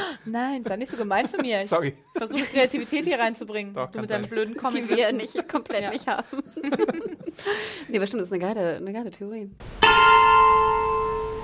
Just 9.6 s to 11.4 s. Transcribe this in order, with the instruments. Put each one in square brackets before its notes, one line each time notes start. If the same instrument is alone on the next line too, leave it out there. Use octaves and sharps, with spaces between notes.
[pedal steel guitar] A4 A5 A#5 C6 F6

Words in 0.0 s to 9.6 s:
Nein, sei nicht so gemein zu mir. Ich Sorry. versuche Kreativität hier reinzubringen. Doch, du mit deinem sein. blöden die Comic. wir nicht komplett Ja. nicht haben. nee, aber stimmt, das ist eine geile, eine geile Theorie.